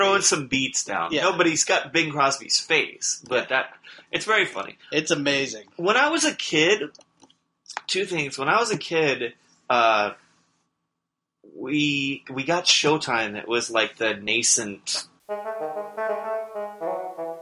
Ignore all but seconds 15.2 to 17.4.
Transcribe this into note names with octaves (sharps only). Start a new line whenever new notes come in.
G#3
A3
D#3
G#3
A3
G#3
A3
G#3
E3
F#3
E3